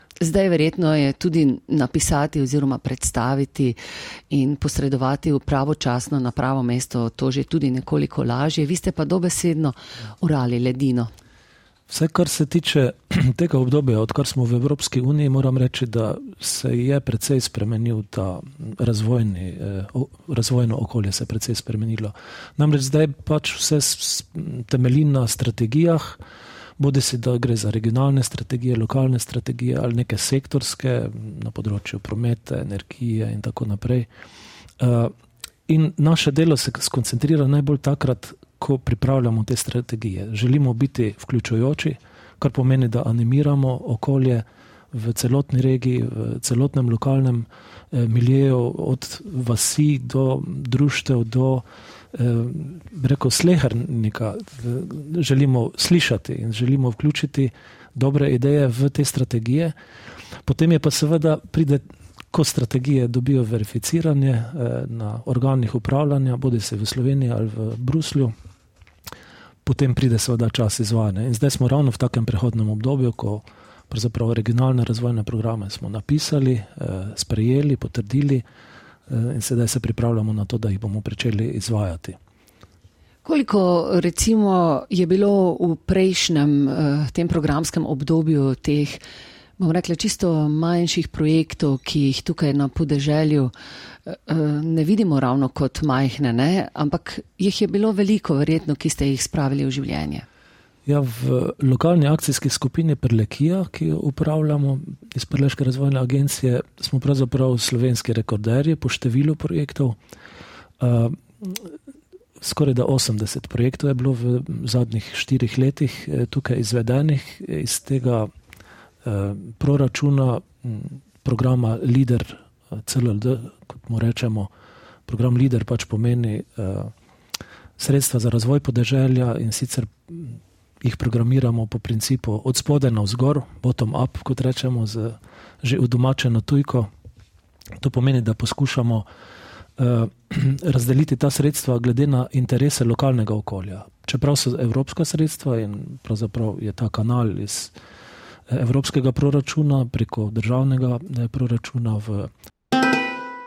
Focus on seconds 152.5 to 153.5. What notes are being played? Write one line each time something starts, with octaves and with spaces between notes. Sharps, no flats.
C4
B4
B4